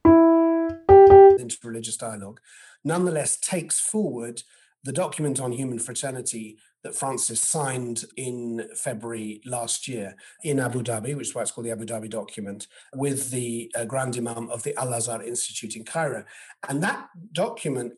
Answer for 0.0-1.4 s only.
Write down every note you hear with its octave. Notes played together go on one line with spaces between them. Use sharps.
E4
G4
G4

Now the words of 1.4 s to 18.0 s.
interreligious dialogue, nonetheless takes forward the document on human fraternity that Francis signed in February last year in Abu Dhabi, which is why it's called the Abu Dhabi document, with the uh, Grand Imam of the Al Azhar Institute in Cairo. And that document